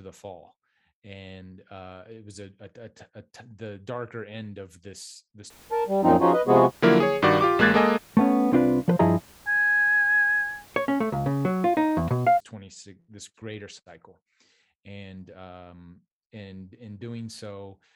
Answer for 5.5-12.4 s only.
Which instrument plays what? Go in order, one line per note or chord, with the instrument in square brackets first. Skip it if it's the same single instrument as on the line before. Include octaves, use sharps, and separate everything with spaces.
[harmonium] A#4 A5
G3
F#2 A#2 F3 C4 D#4
F3 C#4 D#4 F4 F#4 G#4
B4 D#5
C3 F3 G#3 B3 F#4 G#4
[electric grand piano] D3 F3 F#3 A#3 E4 A#4
G#4 C#5
G2 D#3 F#4 D5
F4 G4 D6
A1 G#3 A#3 F#6 G#6 A6
G#3 A#3 A4 D#5 G#5
[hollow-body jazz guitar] A3 B3 C#4
C2 C4 D4 F4 B4
F3 B4 C5
G2 F3 E4 G#4 D#5 A#5
[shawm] G#5
[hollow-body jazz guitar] C#5
C#4
A3
C#2
C#3
F#3
F4
D#4
E2
B2
F5